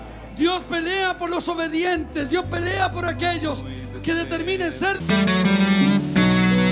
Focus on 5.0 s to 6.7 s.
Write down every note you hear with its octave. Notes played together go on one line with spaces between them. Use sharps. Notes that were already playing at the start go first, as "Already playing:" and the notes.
Already playing: E2
G3 A3
F#3
F#3 G3
D3
B1 F#3
B3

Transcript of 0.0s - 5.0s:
Dios pelea por los obedientes. Dios pelea por aquellos que determinen ser